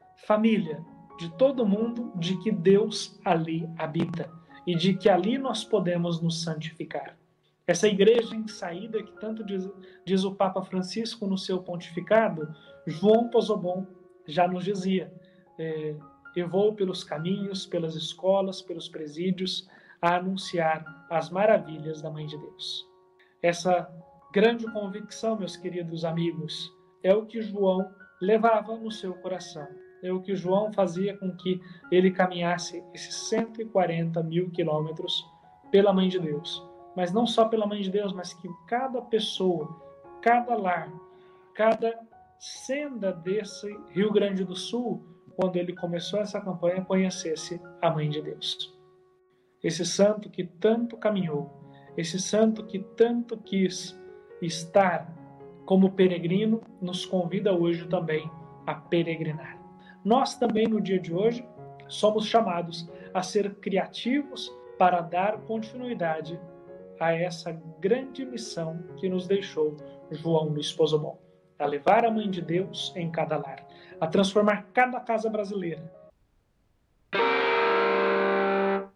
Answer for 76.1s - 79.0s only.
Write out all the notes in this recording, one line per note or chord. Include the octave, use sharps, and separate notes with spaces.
G3 A#4